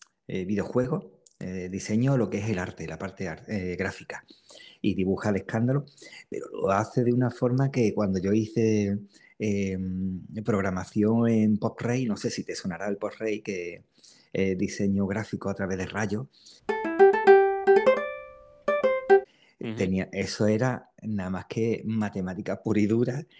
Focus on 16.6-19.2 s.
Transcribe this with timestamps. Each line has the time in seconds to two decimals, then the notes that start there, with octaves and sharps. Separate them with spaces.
16.69 A4
16.84 E4
16.99 G4
17.13 A4
17.27 G4
17.67 G4
17.76 A4
17.86 C5
17.97 D5
18.68 D5
18.83 C5
19.10 G4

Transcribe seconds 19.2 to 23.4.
Tenía, eso era nada más que matemática pura y dura.